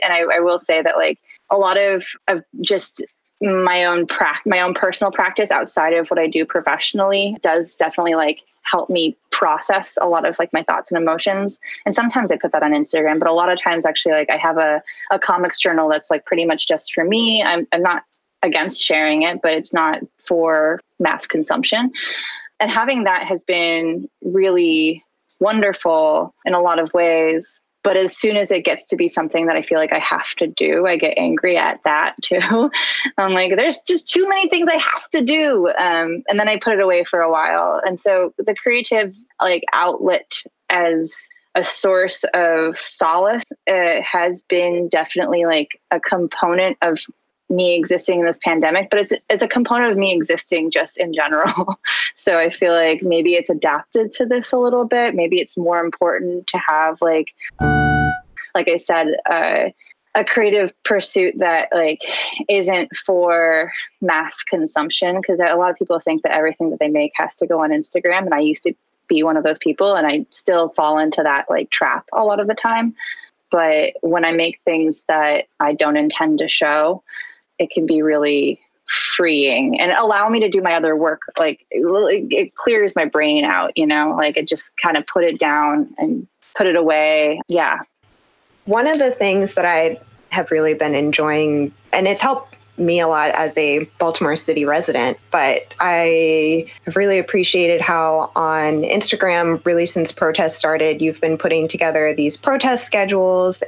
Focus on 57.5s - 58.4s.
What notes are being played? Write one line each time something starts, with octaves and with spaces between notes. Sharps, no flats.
D2 A#2 D3 F#5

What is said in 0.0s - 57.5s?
And i, I will say that like a lot of of just my own pra- my own personal practice outside of what i do professionally does definitely like help me process a lot of like my thoughts and emotions. And sometimes i put that on instagram but a lot of times actually like i have a, a comics journal that's like pretty much just for me. I'm, I'm not against sharing it but it's not for mass consumption and having that has been really wonderful in a lot of ways. But as soon as it gets to be something that I feel like I have to do, I get angry at that too. I'm like, there's just too many things I have to do. Um, and then I put it away for a while. And so the creative like outlet as a source of solace uh, has been definitely like a component of me existing in this pandemic, but it's it's a component of me existing just in general. so I feel like maybe it's adapted to this a little bit. Maybe it's more important to have like